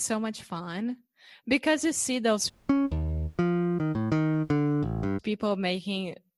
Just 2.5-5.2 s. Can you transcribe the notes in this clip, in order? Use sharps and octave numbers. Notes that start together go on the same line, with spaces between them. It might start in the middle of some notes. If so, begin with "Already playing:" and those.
C#4
D#2
F3
D#3
A2
D#3
D3
A1
G2